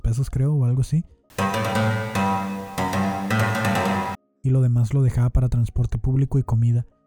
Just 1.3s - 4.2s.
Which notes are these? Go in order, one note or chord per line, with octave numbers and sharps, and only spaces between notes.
G2
A2
G2
A2
G2
F#2
G2
A2
G2
A2
G2
F#2
G2